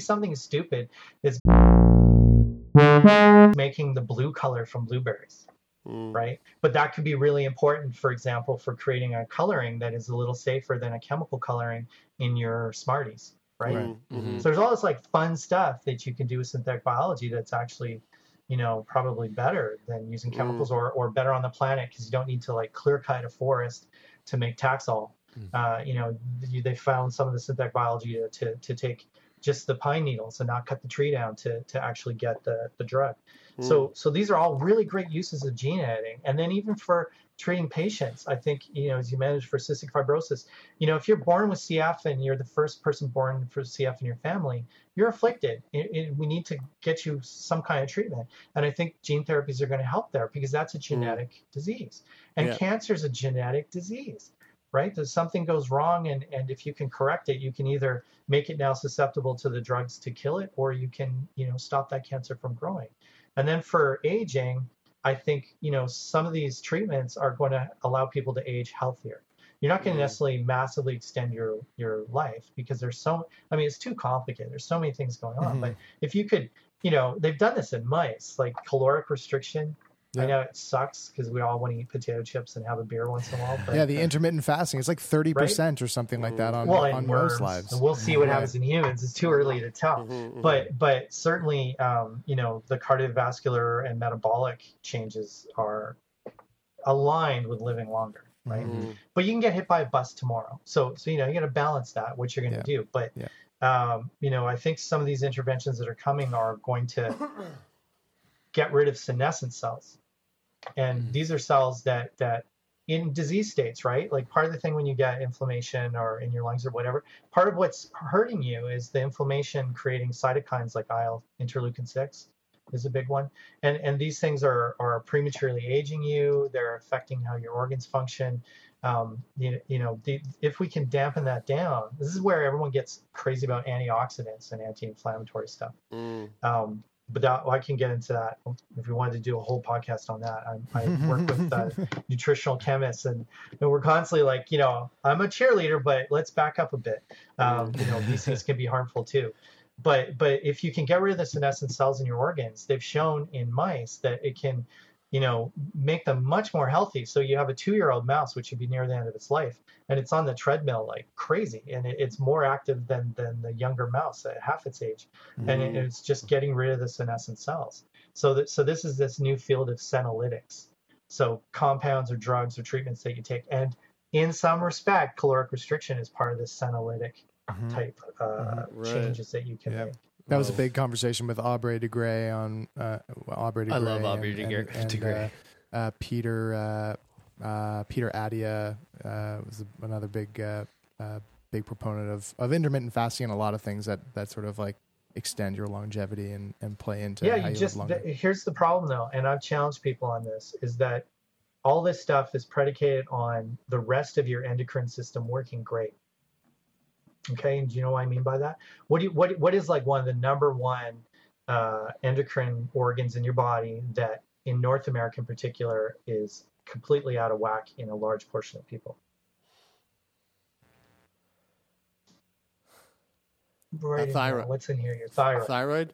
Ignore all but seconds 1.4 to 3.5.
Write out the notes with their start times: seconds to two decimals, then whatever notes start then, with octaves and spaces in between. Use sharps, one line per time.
1.45 A#1
2.75 D3
3.04 G#3